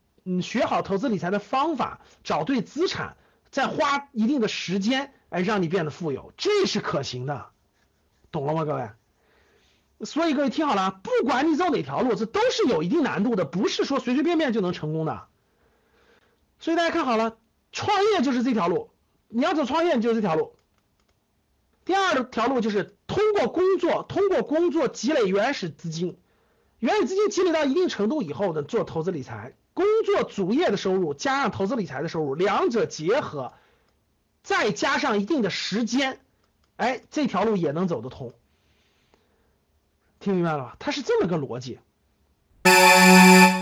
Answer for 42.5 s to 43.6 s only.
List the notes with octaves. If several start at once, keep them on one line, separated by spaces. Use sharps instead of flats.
F#3 A5 D7 D#7